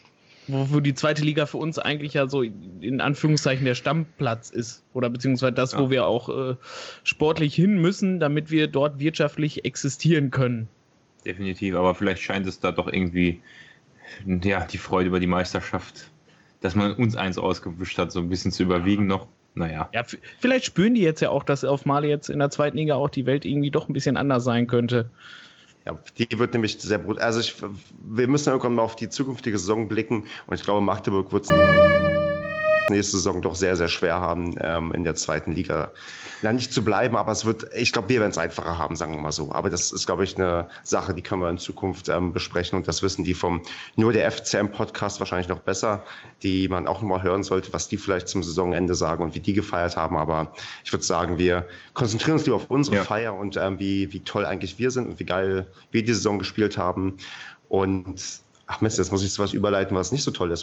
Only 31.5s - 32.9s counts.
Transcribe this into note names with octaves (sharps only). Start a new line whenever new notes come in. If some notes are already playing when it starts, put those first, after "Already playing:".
Already playing: F2 D#3 G3 D5
D#5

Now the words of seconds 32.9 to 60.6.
nächste Saison doch sehr, sehr schwer haben, ähm, in der zweiten Liga. Ja, nicht zu bleiben, aber es wird, ich glaube, wir werden es einfacher haben, sagen wir mal so. Aber das ist, glaube ich, eine Sache, die können wir in Zukunft ähm, besprechen und das wissen die vom nur der FCM-Podcast wahrscheinlich noch besser, die man auch nochmal hören sollte, was die vielleicht zum Saisonende sagen und wie die gefeiert haben. Aber ich würde sagen, wir konzentrieren uns lieber auf unsere ja. Feier und ähm, wie, wie toll eigentlich wir sind und wie geil wir die Saison gespielt haben. Und ach Mist, jetzt muss ich zu was überleiten, was nicht so toll ist.